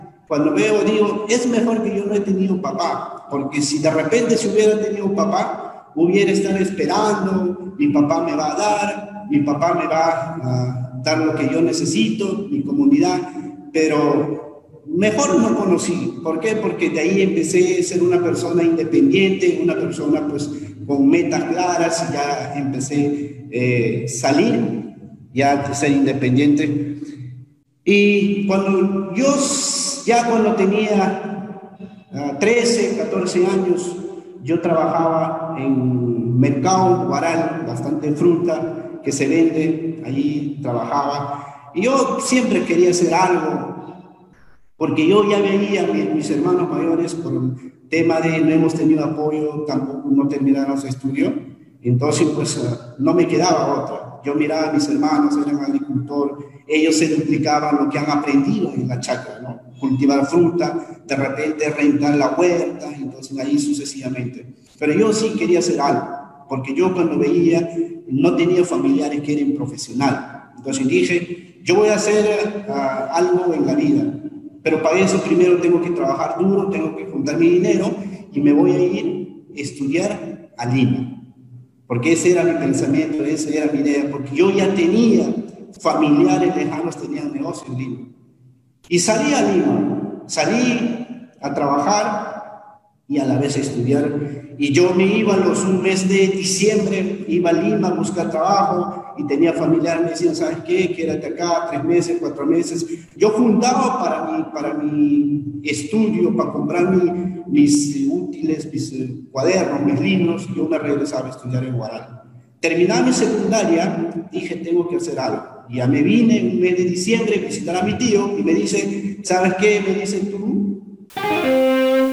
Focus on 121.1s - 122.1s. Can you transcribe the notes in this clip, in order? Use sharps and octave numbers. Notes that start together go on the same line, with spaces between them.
G4
G#4
D#4
F4
C4